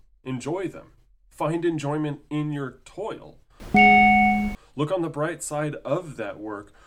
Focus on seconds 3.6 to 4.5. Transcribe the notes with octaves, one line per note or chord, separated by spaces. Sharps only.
G#3 F#5 C#7 F7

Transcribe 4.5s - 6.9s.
Look on the bright side of that work.